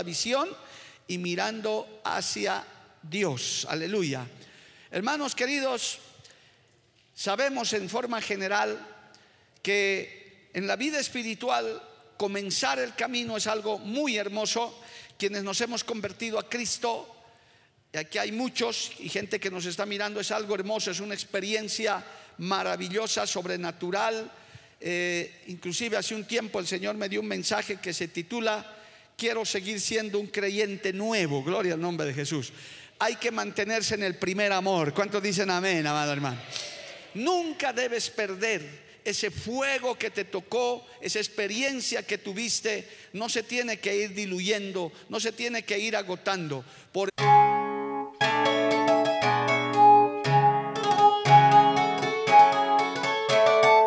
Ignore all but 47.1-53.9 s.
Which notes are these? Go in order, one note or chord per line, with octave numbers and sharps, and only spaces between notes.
C#3 G#3 C#4 A5
B2 A3 D4 G#5
C#5 E5
A4 C#5
E5 G#5
E5 G#5
B2 G#3 D4 D5 F#5
C#5 E5
G#4
C#3 E3 G#3
A4
G#4
F#4
G#4
C#3 E3 G#3 C#4 F#4
G#4
F#4 A4
B4
F#4 A4
F#3 C#4 E4 G#4
A4
G#4
F#4 A4
B4
A4 C#5
D3 A3 E4 C#5 E5
D5 F#5
F#5 A5